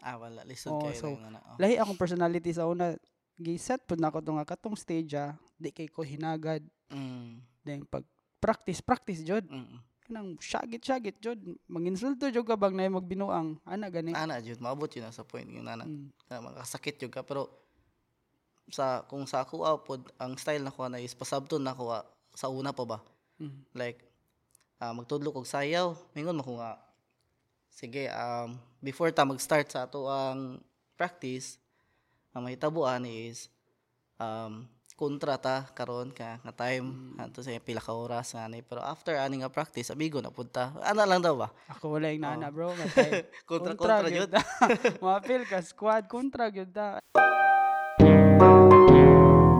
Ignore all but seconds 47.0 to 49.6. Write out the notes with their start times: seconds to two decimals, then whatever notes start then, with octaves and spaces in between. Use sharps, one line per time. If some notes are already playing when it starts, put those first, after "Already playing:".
47.15 D#5 G5
48.00 G2 C3 D#3
48.40 F#3 E6
48.71 C6
48.88 E1 E2 C#3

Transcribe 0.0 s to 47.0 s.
Ah wala. Lisod Oo, kay so, na oh. lahi akong personality sa una. Giset pud nako to nga katong stage ah, di kay ko hinagad. Mm. Then pag practice practice jud. Mm. Kanang syagit syagit jud. Manginsulto jud ka bang nay magbinuang. Ana gani. Ana jud maabot yun na sa point yun ana. Mm. na makasakit jud ka. Pero sa kung sa ako pod ang style na ko na is pasabton na ko sa una pa ba. Mm. Like ah, magtudlo kog sayaw, mingon mo ko nga sige um before ta mag-start sa ato ang practice, ang mahitabuan is um kontra ta karon ka nga time ato sa pila ka oras nga ni pero after ani nga practice abigo na punta ana lang daw ba Ako wala yung nana, bro. Matay. Kontra- kontra gyud yun. ta. Mapil ka squad kontra gyud ta.